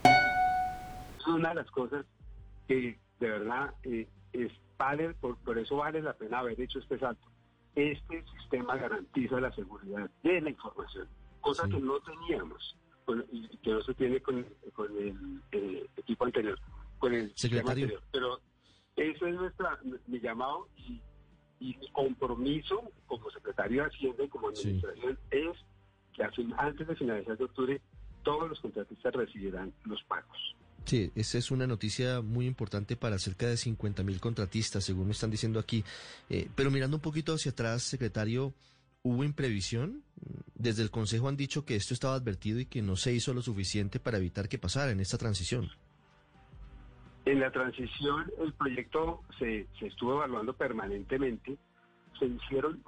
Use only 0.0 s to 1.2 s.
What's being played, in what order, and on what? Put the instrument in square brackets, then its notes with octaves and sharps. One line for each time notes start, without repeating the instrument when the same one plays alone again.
[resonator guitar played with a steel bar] F#5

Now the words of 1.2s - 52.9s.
es una de las cosas que de verdad eh, vale, por, por eso vale la pena haber hecho este salto. Este sistema garantiza la seguridad de la información, cosa Sí. que no teníamos con- y que no se tiene con, con el eh, equipo anterior, con el Secretario. anterior. Pero eso es nuestra mi llamado y, y mi compromiso como secretario de Hacienda y como Sí. administración es que antes de finalizar de octubre todos los contratistas recibirán los pagos. Sí, esa es una noticia muy importante para cerca de 50 mil contratistas, según me están diciendo aquí. Eh, pero mirando un poquito hacia atrás, secretario, ¿hubo imprevisión? Desde el Consejo han dicho que esto estaba advertido y que no se hizo lo suficiente para evitar que pasara en esta transición. En la transición, el proyecto se, se estuvo evaluando permanentemente. Se hicieron